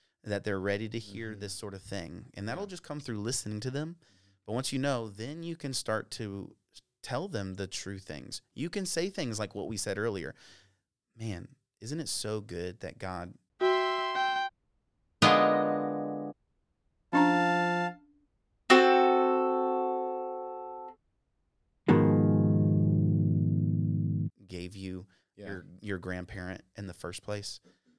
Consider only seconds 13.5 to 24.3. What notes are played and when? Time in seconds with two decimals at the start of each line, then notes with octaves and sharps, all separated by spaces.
13.61 F#4 E5 G5 C6 E6
14.15 G5
15.22 D3 G#3 B3 F4 A#4 D#5
17.13 F3 C#4 D4 F5 A5 A#5
18.70 C4 F#4 A4
21.88 G#2 B2 D#3 F3 G#3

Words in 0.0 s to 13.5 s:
that they're ready to hear Mm-hmm. this sort of thing, and that'll just come through listening to them. But once you know, then you can start to tell them the true things. You can say things like what we said earlier. Man, isn't it so good that God